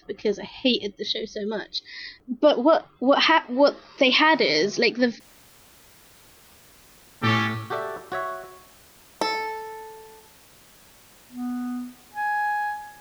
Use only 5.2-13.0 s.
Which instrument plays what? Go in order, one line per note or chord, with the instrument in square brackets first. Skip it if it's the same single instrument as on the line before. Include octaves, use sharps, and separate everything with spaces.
[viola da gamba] A2 [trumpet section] C#4 G4 A4
[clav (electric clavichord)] F#4 G4 A4 D5 E5
F#4 C#5 E5
[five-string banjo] A4
[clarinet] B3
G#5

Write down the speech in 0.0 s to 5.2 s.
because I hated the show so much. But what what ha- what they had is like the